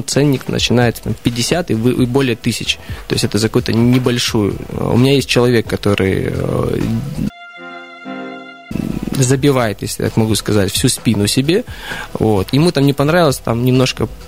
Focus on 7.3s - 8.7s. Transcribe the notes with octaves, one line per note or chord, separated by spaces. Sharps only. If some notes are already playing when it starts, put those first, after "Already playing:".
Already playing: F5
F3 C4
D#3 G3 C4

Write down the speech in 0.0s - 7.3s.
ценник начинается там, 50 и, и более тысяч. То есть это за какую-то небольшую. У меня есть человек, который э,